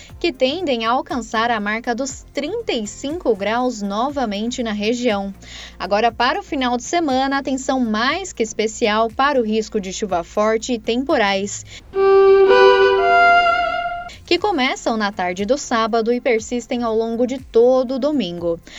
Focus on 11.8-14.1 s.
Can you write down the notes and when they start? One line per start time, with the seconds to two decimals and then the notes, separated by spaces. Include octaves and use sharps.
11.95 G4
12.47 G4 B4
13.00 F5